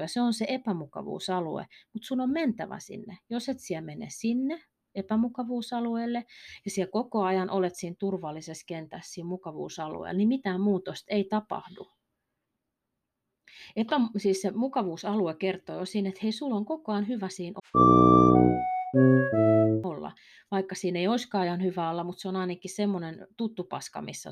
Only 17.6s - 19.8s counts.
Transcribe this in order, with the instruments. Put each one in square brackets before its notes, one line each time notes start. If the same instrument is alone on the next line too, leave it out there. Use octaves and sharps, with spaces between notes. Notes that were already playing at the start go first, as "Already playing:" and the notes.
[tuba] B1 [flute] D6
[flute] F#5
[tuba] C3 [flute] C#5
[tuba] A2 [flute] E5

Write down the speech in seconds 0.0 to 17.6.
Ja se on se epämukavuusalue, mutta sun on mentävä sinne. Jos et siellä mene sinne, epämukavuusalueelle ja siellä koko ajan olet siinä turvallisessa kentässä siinä mukavuusalueella, niin mitään muutosta ei tapahdu. Epä, siis se mukavuusalue kertoo jo siinä, että hei, sulla on koko ajan hyvä siinä